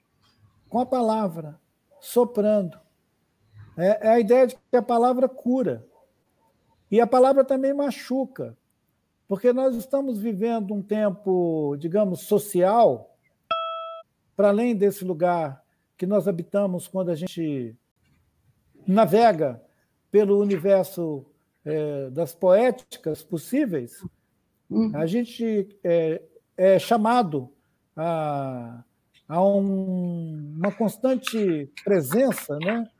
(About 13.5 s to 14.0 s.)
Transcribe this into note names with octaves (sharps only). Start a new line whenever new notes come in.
E5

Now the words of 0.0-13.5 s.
com a palavra, soprando. É, é, a ideia de que a palavra cura. E a palavra também machuca, porque nós estamos vivendo um tempo, digamos, social,